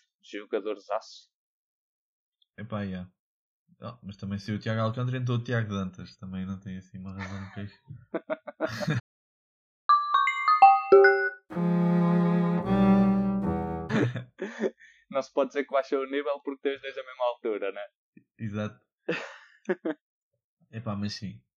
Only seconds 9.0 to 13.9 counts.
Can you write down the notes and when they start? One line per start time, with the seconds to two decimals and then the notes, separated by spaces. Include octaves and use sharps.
9.89 D6
10.14 C#6
10.27 C7
10.48 D#6
10.62 G5
10.92 G4
11.04 F#6
11.50 F3 G#3
12.63 B1 G3
13.42 E2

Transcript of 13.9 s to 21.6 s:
não se pode dizer que baixou o nível porque tem os dois à mesma altura, né? Exato. Epá, mas sim.